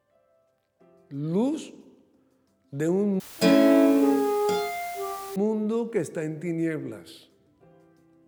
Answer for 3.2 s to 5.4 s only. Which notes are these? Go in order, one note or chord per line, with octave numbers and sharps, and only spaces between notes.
D3 A3 C#4 E4
G#4
F5
G4